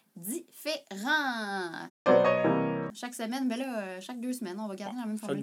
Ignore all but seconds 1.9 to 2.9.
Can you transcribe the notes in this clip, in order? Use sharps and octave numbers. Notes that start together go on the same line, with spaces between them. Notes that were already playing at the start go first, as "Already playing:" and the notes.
B2 F#3 B3 C5 D5
C#5 D#5
C3 E3 G3 A#3